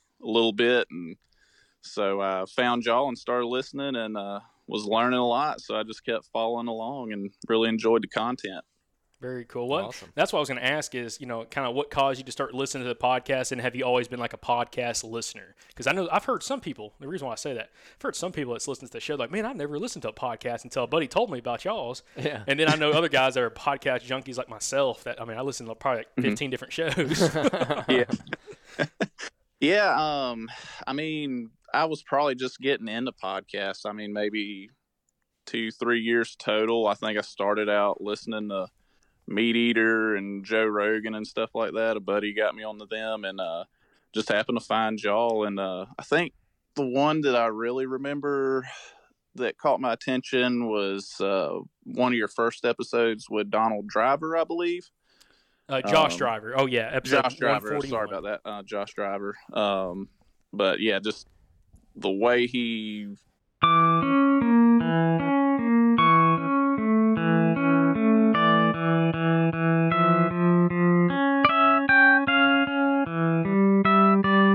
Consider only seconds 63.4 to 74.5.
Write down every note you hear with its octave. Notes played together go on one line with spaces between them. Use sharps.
E3 D6
C#4
A#3
E3
C#4
A#3
E3 C#6
C#4
A3
E3
C#4
A3
E3 D5
E3
E3
E3
F3 E5
F3
F3
C#4
D5
C#4 E5
C#4 G5
C#4 F5
C#4
E3
G3
G3 E5
G3 D5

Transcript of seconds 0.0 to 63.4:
a little bit, and so I found y'all and started listening, and uh, was learning a lot. So I just kept following along and really enjoyed the content. Very cool. Well, Awesome. that's what I was going to ask is, you know, kind of what caused you to start listening to the podcast, and have you always been like a podcast listener? Because I know I've heard some people. The reason why I say that, I've heard some people that's listened to the show like, man, I never listened to a podcast until a buddy told me about y'all's. Yeah. And then I know other guys that are podcast junkies like myself. That I mean, I listen to probably like 15 different shows. yeah. yeah. Um, I mean, I was probably just getting into podcasts. I mean, maybe two, three years total. I think I started out listening to Meat Eater and Joe Rogan and stuff like that. A buddy got me onto them and uh, just happened to find y'all. And uh, I think the one that I really remember that caught my attention was uh, one of your first episodes with Donald Driver, I believe. uh, Josh Um, Driver. Oh yeah, episode Josh Driver. Sorry about that, uh, Josh Driver. Um, but yeah, just the way he